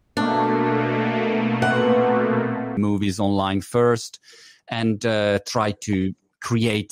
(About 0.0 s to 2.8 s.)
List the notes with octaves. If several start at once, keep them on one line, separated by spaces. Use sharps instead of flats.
B2 A3 A#3 D4
A#2 B3 C4 F#5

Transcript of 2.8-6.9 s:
movies online first and uh, try to create